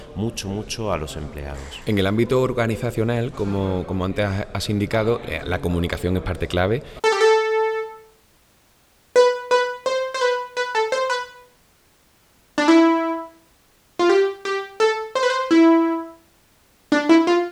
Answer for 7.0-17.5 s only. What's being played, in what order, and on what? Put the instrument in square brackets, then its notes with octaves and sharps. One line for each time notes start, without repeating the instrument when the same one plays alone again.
[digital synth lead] A4
G4
A4
B4
B4
C5
C5
B4
B4
A4
C5
B4
D4
E4
F4
G4
G4
A4
C5
B4
C5
E4
D4
E4
F4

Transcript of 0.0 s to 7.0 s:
mucho, mucho a los empleados. En el ámbito organizacional, como, como antes has indicado, eh, la comunicación es parte clave